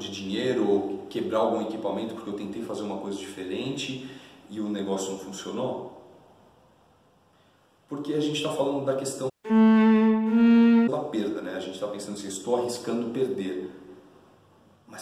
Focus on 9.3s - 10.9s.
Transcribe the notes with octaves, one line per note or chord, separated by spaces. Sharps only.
A3
A#3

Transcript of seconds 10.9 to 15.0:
da perda, né? A gente está pensando assim, estou arriscando perder, mas